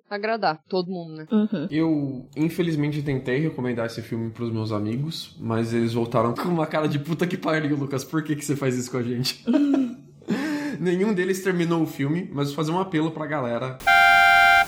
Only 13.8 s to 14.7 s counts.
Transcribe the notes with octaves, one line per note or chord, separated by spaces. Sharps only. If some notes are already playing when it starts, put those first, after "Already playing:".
F5 G5